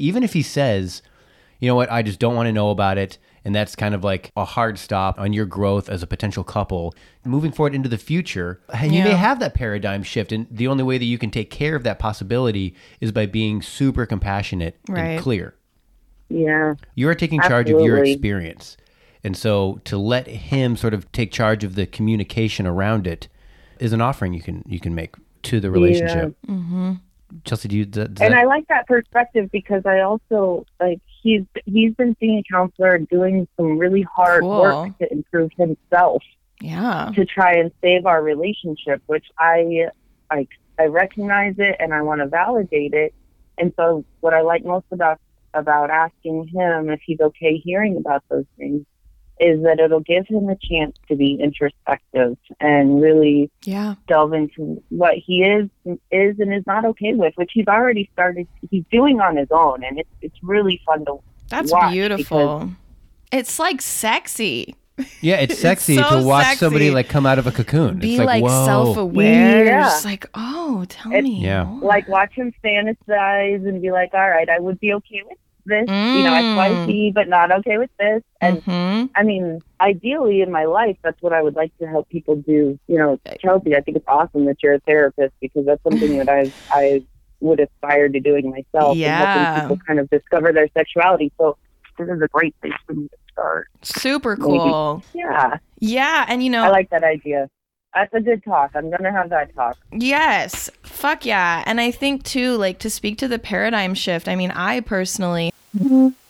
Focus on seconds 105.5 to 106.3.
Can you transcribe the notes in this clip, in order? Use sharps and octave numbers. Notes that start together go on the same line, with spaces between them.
G#3
F#3
C#4
C4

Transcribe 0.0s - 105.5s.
Even if he says, you know what, I just don't want to know about it. And that's kind of like a hard stop on your growth as a potential couple. Moving forward into the future, and you may have that paradigm shift. And the only way that you can take care of that possibility is by being super compassionate Right. and clear. Yeah. You are taking charge of your experience. And so to let him sort of take charge of the communication around it is an offering you can you can make to the relationship. Mm-hmm. Chelsea, do you does and that- I like that perspective because I also like he's he's been seeing a counselor and doing some really hard Cool. work to improve himself yeah to try and save our relationship, which I I I recognize it and I want to validate it. And so what I like most about about asking him if he's okay hearing about those things is that it'll give him a chance to be introspective and really yeah delve into what he is is and is not okay with, which he's already started he's doing on his own and it's it's really fun to That's watch beautiful. It's like sexy. yeah, it's sexy so to watch sexy. somebody like come out of a cocoon. Be it's like, like, whoa. self-aware. Yeah. Just like, oh, tell It- me. Yeah. like watch him fantasize and be like, All right, I would be okay with this, you know, X, Y, Z, but not okay with this. And Mhm. I mean, ideally in my life, that's what I would like to help people do. You know, Chelsea, I think it's awesome that you're a therapist because that's something that I I would aspire to doing myself. Yeah. And helping people kind of discover their sexuality. So this is a great place for me to start. super Maybe. cool. Yeah, Yeah, and you know, I like that idea. That's a good talk. I'm gonna have that talk. Yes. Fuck yeah. And I think too, like to speak to the paradigm shift, I mean, I personally